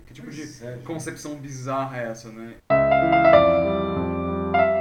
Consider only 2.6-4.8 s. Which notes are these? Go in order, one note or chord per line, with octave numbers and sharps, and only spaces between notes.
C#2 E5
F5
E3
F5
E5
F2 D5
G3
F2
G3
F5
E5